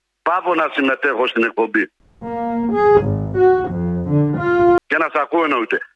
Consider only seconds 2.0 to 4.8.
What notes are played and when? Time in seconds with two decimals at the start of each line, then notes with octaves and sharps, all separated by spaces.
2.26 A#3
2.74 G#4
3.05 G#1
3.39 F#4
3.73 F2
4.09 D3
4.41 F4